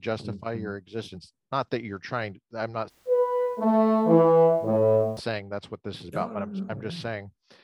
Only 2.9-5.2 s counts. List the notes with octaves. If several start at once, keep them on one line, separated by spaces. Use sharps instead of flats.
B4
A3
E3
A2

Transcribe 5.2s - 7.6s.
saying that's what this is about, but I'm, I'm just saying